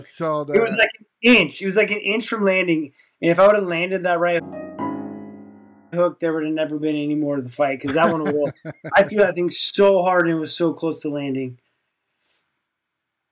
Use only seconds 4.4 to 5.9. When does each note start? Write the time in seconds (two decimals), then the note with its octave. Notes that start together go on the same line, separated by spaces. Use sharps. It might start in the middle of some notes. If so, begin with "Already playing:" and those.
Already playing: G#1 F#2 D#3
4.52 D#5
4.78 G#1 G#2 G#3 C#4 B5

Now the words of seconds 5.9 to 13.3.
hook, there would have never been any more of the fight because that one was. I threw that thing so hard and it was so close to landing.